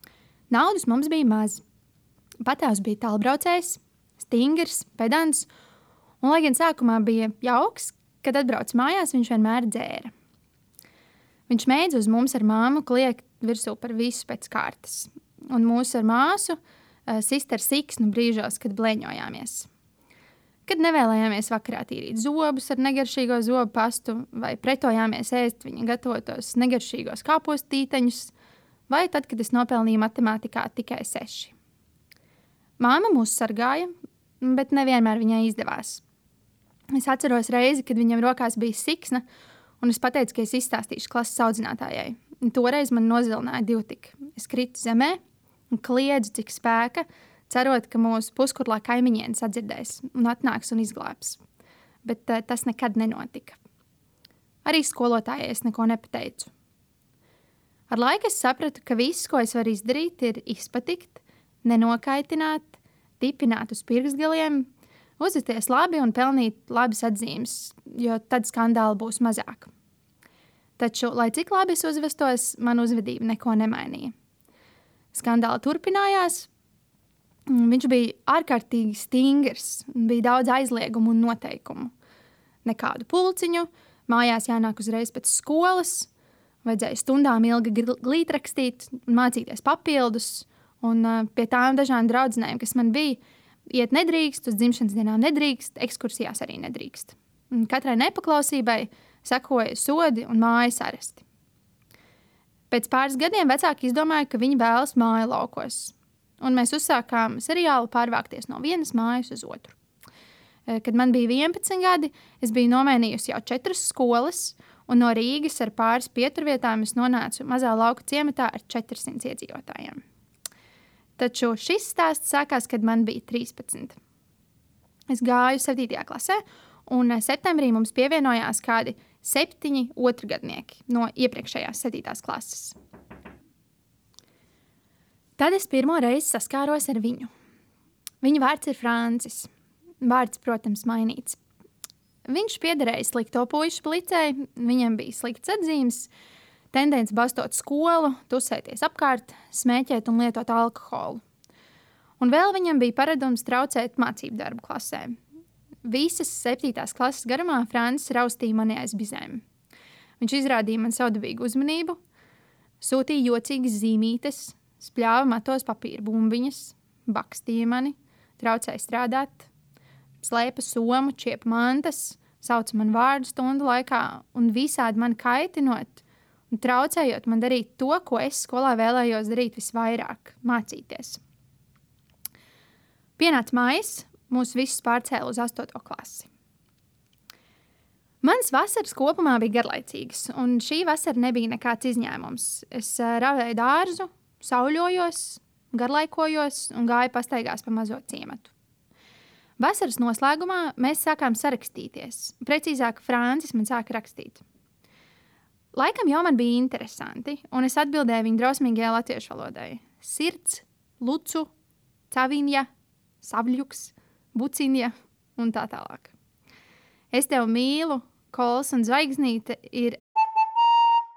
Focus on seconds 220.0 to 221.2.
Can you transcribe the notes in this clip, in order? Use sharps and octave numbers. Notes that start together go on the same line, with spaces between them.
A5
A5
A#5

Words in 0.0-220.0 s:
Naudas mums bija maz. Patēvs bija tālbraucējs, stingrs, pedants, un, lai gan sākumā bija jauks, kad atbrauc mājās, viņš vienmēr dzēra. Viņš mēdz uz mums ar māmu kliegt virsū par visu pēc kārtas. Un mūsu ar māsu uh, sist ar siksnu brīžos, kad bleņojāmies. Kad nevēlējāmies vakarā tīrīt zobus ar negaršīgo zobu pastu, vai pretojāmies ēst viņa gatavotos negaršīgos kāpostīteņus, vai tad, kad es nopelnīju matemātikā tikai seši. Māma mūs sargāja, bet nevienmēr viņai izdevās. Es atceros reizi, kad viņam rokās bija siksna, un es pateicu, ka es izstāstīšu klases audzinātājai. Toreiz man nozilināja divu tik. Es kritu zemē un kliedzu, cik spēka, cerot, ka mūsu puskurlā kaimiņienes atdzirdēs un atnāks un izglābs. Bet uh, tas nekad nenotika. Arī skolotājai es neko nepateicu. Ar laiku es sapratu, ka viss, ko es varu izdarīt, ir izpatikt, nenokaitināt, tipināt uz pirkstgaliem, uzvesties labi un pelnīt labas atzīmes, jo tad skandāli būs mazāk. Taču, lai cik labi es uzvestos, man uzvedība neko nemainīja. Skandāli turpinājās. Viņš bija ārkārtīgi stingrs, bija daudz aizliegumu un noteikumu. Nekādu pulciņu, mājās jānāk uzreiz pēc skolas, vajadzēja stundām ilgi glītrakstīt, mācīties papildus, un pie tām dažām draudzenēm, kas man bija, iet nedrīkst, uz dzimšanas dienām nedrīkst, ekskursijās arī nedrīkst. Un katrai nepaklausībai sekoja sodi un mājas aresti. Pēc pāris gadiem vecāki izdomāja, ka viņi vēlas māju laukos, un mēs uzsākām seriālu pārvākties no vienas mājas uz otru. Eh, kad man bija 11 gadi, es biju nomainījusi jau četras skolas, un no Rīgas ar pāris pieturvietām es nonācu mazā lauka ciematā ar 400 iedzīvotājiem. Taču šis stāsts sākās, kad man bija 13. Es gāju 7. klasē, un septembrī mums pievienojās kādi septiņi otrgadnieki no iepriekšējās septītās klases. Tad es pirmo reizi saskāros ar viņu. Viņa vārds ir Francis. Vārds, protams, mainīts. Viņš piederēja slikto puišu plicei, viņam bija slikts atzīmes, tendence bastot skolu, tusēties apkārt, smēķēt un lietot alkoholu. Un vēl viņam bija paradums traucēt mācību darbu klasēm. Visas septītās klases garumā Francis raustīja mani aiz bizēm. Viņš izrādīja man saudabīgu uzmanību, sūtīja jocīgas zīmītes, spļāva matos papīra bumbiņas, bakstīja mani, traucēja strādāt, slēpa somu, čiepa mantas, sauca man vārdu stundu laikā un visādi man kaitinot un traucējot man darīt to, ko es skolā vēlējos darīt visvairāk- mācīties. Pienāca mājas, mūs visus pārcēla uz 8. klasi. Mans vasaras kopumā bija garlaicīgas, un šī vasara nebija nekāds izņēmums. Es uh, ravēju dārzu, sauļojos, garlaikojos un gāju pastaigās pa mazo ciematu. Vasaras noslēgumā mēs sākām sarakstīties. Precīzāk, Francis man sāka rakstīt. Laikam jau man bija interesanti, un es atbildēju viņa drausmīgajai latviešu valodai. Sirds, lucu, caviņa, savļuks, buciņa un tā tālāk. Es tevi mīlu, kols un zvaigznīte ir